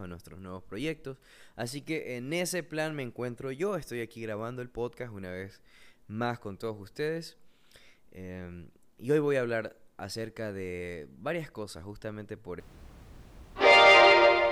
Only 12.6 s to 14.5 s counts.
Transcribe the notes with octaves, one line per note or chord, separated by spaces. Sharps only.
F4 G4 A#4 D5 D#5 F5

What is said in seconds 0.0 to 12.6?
o a nuestros nuevos proyectos. Así que en ese plan me encuentro yo, estoy aquí grabando el podcast una vez más con todos ustedes. Em, y hoy voy a hablar acerca de varias cosas justamente por